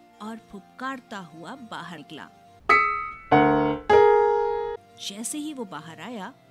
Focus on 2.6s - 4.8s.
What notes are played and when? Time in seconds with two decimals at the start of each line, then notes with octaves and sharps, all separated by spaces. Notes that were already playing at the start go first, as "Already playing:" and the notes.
2.69 D#6 E6 B6 C#7
3.31 D2 A#4 F#5
3.90 G#4 A#4